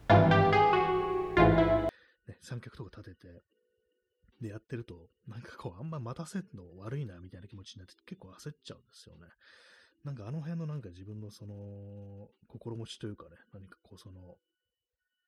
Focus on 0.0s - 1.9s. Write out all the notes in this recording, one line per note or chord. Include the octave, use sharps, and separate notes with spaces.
G#1 G2 E3 F4
G4
G#4
F#4
A1 G#2 E3 F4
E4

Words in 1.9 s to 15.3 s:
ね、三脚とか立てて、でやってると、なんかこう、あんま待たせるの悪いな、みたいな気持ちになって結構焦っちゃうんですよね。なんかあの辺のなんか自分のその、心持ちというかね、何かこうその、